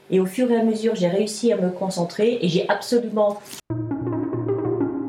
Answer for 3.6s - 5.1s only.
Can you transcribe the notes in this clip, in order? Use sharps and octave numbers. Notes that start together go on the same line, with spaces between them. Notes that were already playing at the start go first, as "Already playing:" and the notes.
A#2 D#4
C#4
A#2
F4
D#4
D#4
A#2 F4
G4
D#4
A#2 F4
C#4